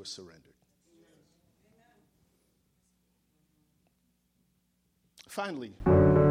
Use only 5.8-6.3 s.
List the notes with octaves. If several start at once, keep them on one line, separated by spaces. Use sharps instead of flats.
F#2 D3 F#4
D3